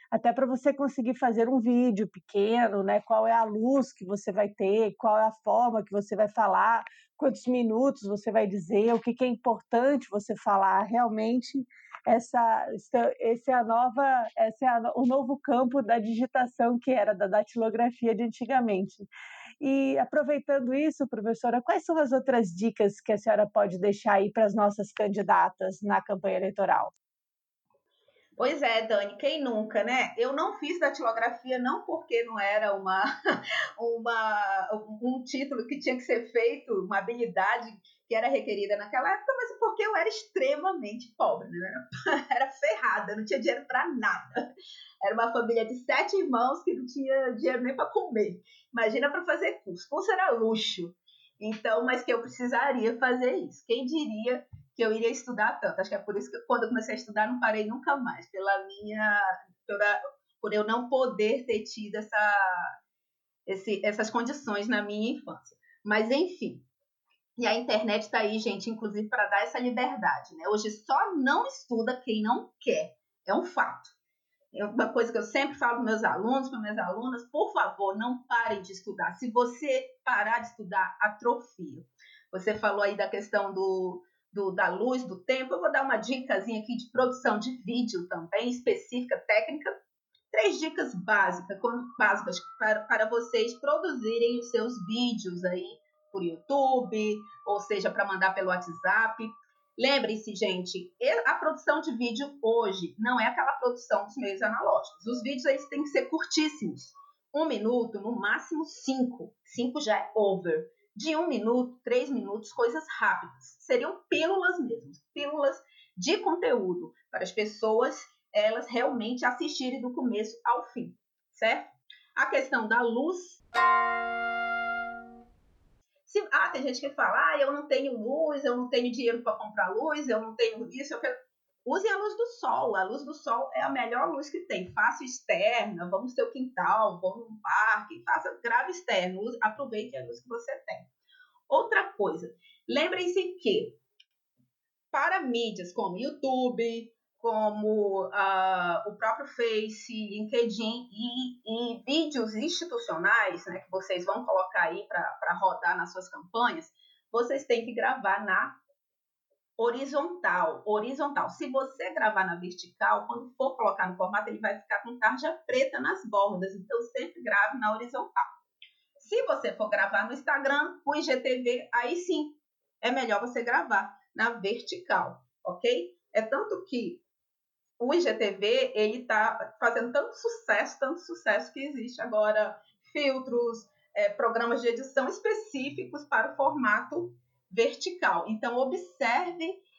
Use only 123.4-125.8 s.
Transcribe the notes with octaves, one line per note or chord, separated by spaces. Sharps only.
A#3 F#4 F5 C6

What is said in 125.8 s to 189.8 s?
se, ah, tem gente que fala, ah, eu não tenho luz, eu não tenho dinheiro para comprar luz, eu não tenho isso, eu quero... Use a luz do sol. A luz do sol é a melhor luz que tem. Faça externa, vamos no seu quintal, vamos no parque, faça grave externo. Aproveite a luz que você tem. Outra coisa, Lembrem-se que para mídias como YouTube, como uh, o próprio Face, LinkedIn e, e, vídeos institucionais, né, que vocês vão colocar aí para rodar nas suas campanhas, vocês têm que gravar na horizontal. Horizontal. Se você gravar na vertical, quando for colocar no formato, ele vai ficar com tarja preta nas bordas. Então, sempre grave na horizontal. Se você for gravar no Instagram, o IGTV, aí sim, é melhor você gravar na vertical, ok? É tanto que o IGTV ele está fazendo tanto sucesso, tanto sucesso que existe agora filtros, é, programas de edição específicos para o formato vertical. Então observe